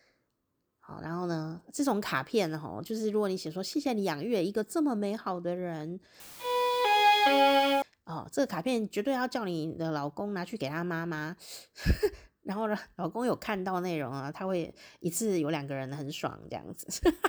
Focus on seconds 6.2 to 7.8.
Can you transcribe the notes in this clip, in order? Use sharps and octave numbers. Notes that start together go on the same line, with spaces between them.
B4
G#4
C#4